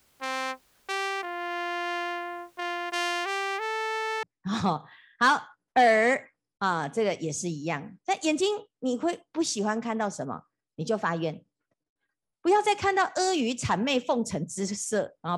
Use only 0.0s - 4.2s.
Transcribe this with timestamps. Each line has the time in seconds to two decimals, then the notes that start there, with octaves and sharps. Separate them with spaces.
0.21 C4
0.89 G4
1.23 F4
2.58 F4
2.92 F4
3.26 G4
3.59 A4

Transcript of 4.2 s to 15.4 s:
好，耳啊，这个也是一样。在眼睛，你会不喜欢看到什么，你就发愿。不要再看到阿谀谄媚奉承之色啊！